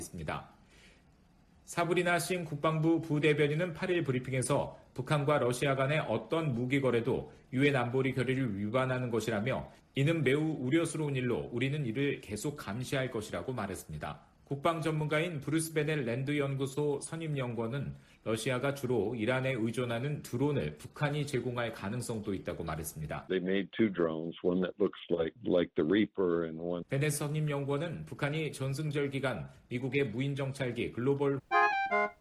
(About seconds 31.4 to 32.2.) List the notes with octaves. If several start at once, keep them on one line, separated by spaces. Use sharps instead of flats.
F4 G#4 G5
G#5
G5
G#3 F5